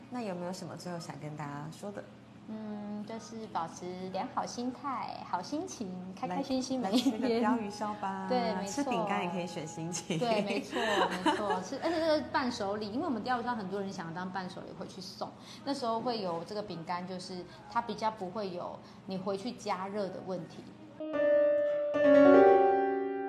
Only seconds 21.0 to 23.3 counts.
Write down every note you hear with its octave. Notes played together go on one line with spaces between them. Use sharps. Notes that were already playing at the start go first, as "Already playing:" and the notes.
Already playing: D#4
D4
D4
C#4
C#4
F#4
G4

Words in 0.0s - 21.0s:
那有没有什么最后想跟大家说的？嗯，就是保持良好心态、好心情，开开心心每一天。吃个鲷鱼烧吧。对没错吃饼干也可以选心情。对，没错，没错， 是而且这个伴手礼，因为我们钓鱼烧很多人想要当伴手礼回去送，那时候会有这个饼干，就是它比较不会有你回去加热的问题。